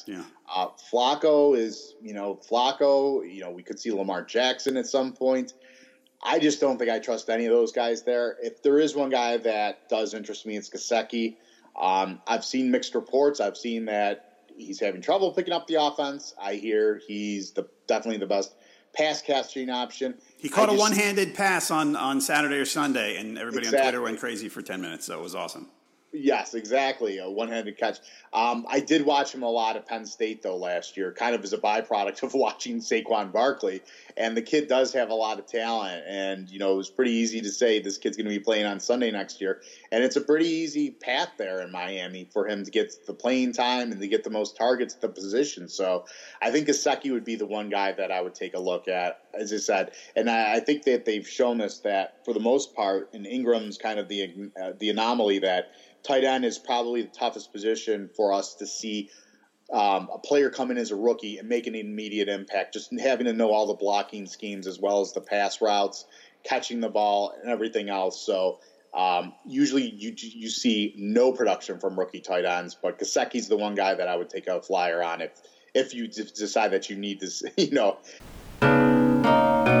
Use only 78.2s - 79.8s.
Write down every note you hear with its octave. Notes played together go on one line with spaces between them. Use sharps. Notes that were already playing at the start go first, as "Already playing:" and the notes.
C#3 B3 D4 D#4 B4
A#3 D#4 C#5 A#5
B2 A#3 D4 C#5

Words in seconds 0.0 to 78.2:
Yeah. Uh, Flacco is, you know, Flacco, you know, we could see Lamar Jackson at some point. I just don't think I trust any of those guys there. If there is one guy that does interest me, it's Gesicki. Um, I've seen mixed reports. I've seen that he's having trouble picking up the offense. I hear he's the definitely the best pass catching option. He caught I a one handed pass on, on Saturday or Sunday, and everybody exactly. on Twitter went crazy for 10 minutes, so it was awesome. Yes, exactly. A one-handed catch. Um, I did watch him a lot at Penn State though last year, kind of as a byproduct of watching Saquon Barkley. And the kid does have a lot of talent, and you know it was pretty easy to say this kid's going to be playing on Sunday next year, and it's a pretty easy path there in Miami for him to get the playing time and to get the most targets at the position. So I think Gesicki would be the one guy that I would take a look at, as I said, and I, I think that they've shown us that for the most part, and Engram's kind of the uh, the anomaly that tight end is probably the toughest position for us to see um, a player come in as a rookie and make an immediate impact. Just having to know all the blocking schemes as well as the pass routes, catching the ball, and everything else. So um, usually you you see no production from rookie tight ends, but Gesicki's the one guy that I would take a flyer on if if you decide that you need this, you know,